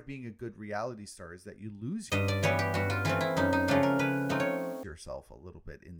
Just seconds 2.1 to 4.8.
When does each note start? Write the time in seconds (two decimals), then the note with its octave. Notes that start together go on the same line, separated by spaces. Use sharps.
2.12 G2 D#5
2.28 D5
2.43 E3 G3 B3 C#5
2.59 G4
2.74 G2 F#4
2.90 F4
3.05 E3 A3 C4 F4
3.21 E4
3.37 F#2 D#4
3.53 D#4
3.68 C#3 F3 A3 D4 A4
3.83 A#4
3.99 C#3 B4
4.29 F3 A3 C4 D#4
4.40 C#5